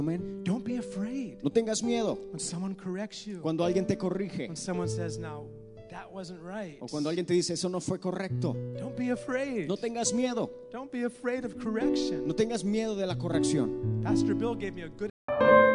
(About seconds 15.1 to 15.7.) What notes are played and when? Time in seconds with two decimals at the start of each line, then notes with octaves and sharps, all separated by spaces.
15.28 D5
15.40 A3 C5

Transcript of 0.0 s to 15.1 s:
amén. Don't be afraid No tengas miedo when someone corrects you. cuando alguien te corrige When someone says, now, that wasn't right. o cuando alguien te dice eso no fue correcto. Don't be afraid. No tengas miedo. Don't be afraid of correction. No tengas miedo de la corrección. Pastor Bill gave me a good